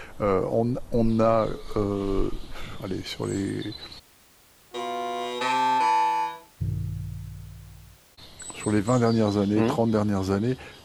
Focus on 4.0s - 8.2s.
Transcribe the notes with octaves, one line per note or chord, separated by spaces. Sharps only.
B2 F4
C3 A5
E3
A#1 G2 B2 D#3